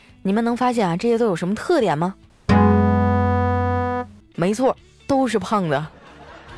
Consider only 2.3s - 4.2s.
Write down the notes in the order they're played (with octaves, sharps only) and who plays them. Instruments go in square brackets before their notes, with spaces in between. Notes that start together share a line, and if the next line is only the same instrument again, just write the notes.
[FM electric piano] F#2 [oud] G#3 [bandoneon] B3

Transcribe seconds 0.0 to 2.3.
你们能发现啊这些都有什么特点吗？